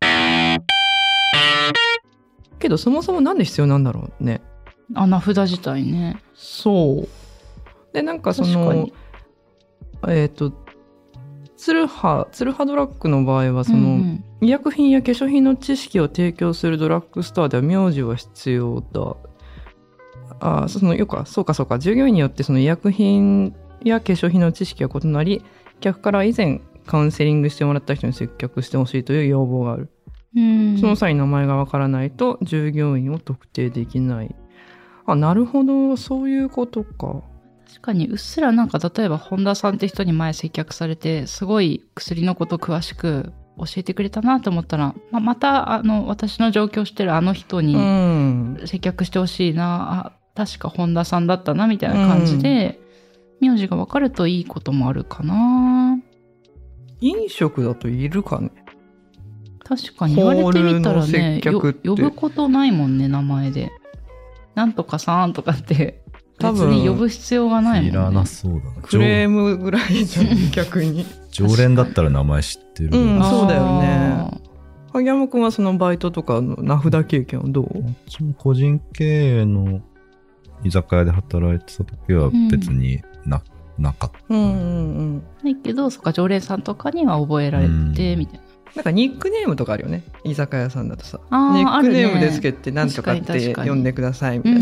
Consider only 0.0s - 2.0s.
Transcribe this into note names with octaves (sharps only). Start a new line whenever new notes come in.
E2
G5
D3
A#4